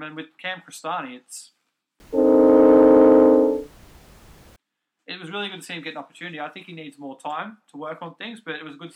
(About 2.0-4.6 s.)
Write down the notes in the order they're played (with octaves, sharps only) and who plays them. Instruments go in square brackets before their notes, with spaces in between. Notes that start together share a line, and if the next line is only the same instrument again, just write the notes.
[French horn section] C4 D4 D#4 A4 A#4